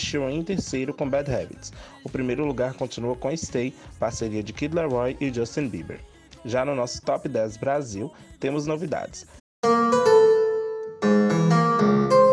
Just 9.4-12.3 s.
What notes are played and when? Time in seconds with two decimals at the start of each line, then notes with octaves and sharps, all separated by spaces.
9.64 A#3
9.92 B4
10.06 A4
11.02 G#2
11.30 E3
11.51 A#3
11.79 C#2
12.11 C5